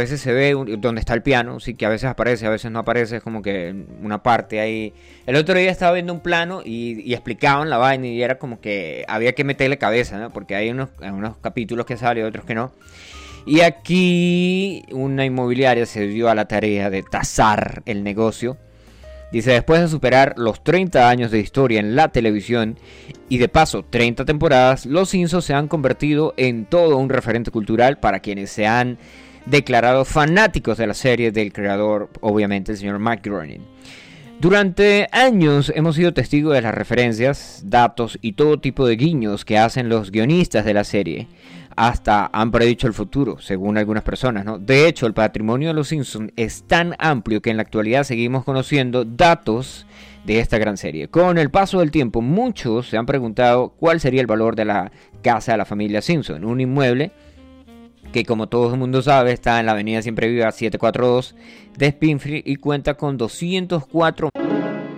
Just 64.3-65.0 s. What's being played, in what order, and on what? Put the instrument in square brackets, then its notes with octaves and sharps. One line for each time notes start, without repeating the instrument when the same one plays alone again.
[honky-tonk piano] C#4
E4
D3
F3
G#3